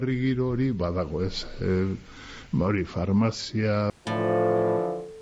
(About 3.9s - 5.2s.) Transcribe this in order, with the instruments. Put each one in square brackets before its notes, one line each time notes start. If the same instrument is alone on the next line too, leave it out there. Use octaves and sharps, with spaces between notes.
[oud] A2 [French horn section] D3 E3 F3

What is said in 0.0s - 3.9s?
herri giro hori badago, ez. Eh, ba hori, farmazia,